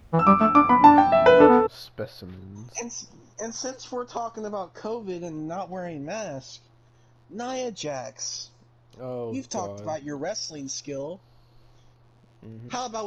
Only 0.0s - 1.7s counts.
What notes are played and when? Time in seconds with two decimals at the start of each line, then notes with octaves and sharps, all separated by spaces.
0.13 E3
0.19 E6
0.27 G3 D6
0.41 A3 E6
0.55 D4 D6
0.69 B3 B5
0.83 D4 A5
0.98 G5
1.12 E5
1.26 B4
1.40 D4 A4
1.49 B3